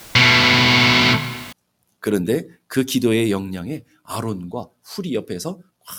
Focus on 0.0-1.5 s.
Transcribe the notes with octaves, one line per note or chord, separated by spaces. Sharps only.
B2 A3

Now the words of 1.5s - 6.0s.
그런데 그 기도의 영향에 아론과 훌이 옆에서 확